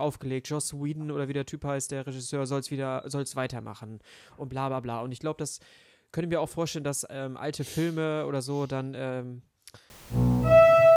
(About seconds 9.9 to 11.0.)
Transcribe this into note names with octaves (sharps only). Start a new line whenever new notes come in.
B1
E5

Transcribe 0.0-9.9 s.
aufgelegt. Joss Whedon oder wie der Typ heißt, der Regisseur, soll es wieder, soll es weitermachen. Und bla bla bla. Und ich glaube, das könnte mir auch vorstellen, dass ähm, alte Filme oder so dann ähm,